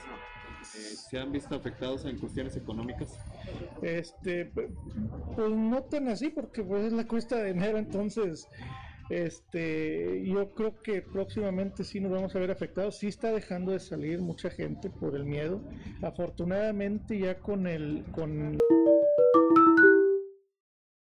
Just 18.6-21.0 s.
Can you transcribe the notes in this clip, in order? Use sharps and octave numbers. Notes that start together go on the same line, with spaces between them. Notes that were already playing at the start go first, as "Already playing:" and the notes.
Already playing: A#4
E4
D5
D5
B4
E4 D6
E4
E6
E4
F#6
G4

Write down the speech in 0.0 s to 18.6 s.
Eh, ¿Se han visto afectados en cuestiones económicas? Este, pues no tan así, porque pues es la cuesta de enero, entonces este, yo creo que próximamente sí nos vamos a ver afectados. Sí está dejando de salir mucha gente por el miedo. Afortunadamente ya con el con